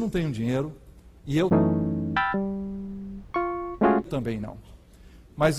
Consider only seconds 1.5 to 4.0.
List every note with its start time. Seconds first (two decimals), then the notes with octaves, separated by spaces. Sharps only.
1.51 F#2 E3 A3 C#4 D#4
2.16 G5 B5 E6 F6 A6
2.34 G3
3.34 F4 C#6
3.81 G#3 A3 C#4 F4 F#4 G#4